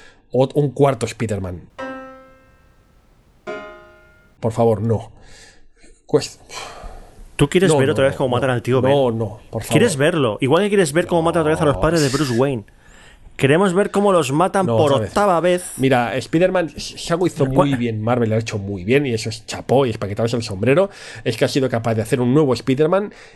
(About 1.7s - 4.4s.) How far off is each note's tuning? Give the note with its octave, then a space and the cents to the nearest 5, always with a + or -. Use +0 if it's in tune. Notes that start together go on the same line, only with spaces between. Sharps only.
C4 +5 B5 -30
G#3 +0 F4 +15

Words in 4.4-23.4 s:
Por favor, no. ¿Tú quieres ver otra vez cómo matan al tío Ben? No, no, por favor. ¿Quieres verlo? Igual que quieres ver cómo matan otra vez a los padres de Bruce Wayne. Queremos ver cómo los matan por octava vez. Mira, Spider-Man se hizo muy bien, Marvel lo ha hecho muy bien, y eso es chapó y es para quitarse el sombrero. Es que ha sido capaz de hacer un nuevo Spider-Man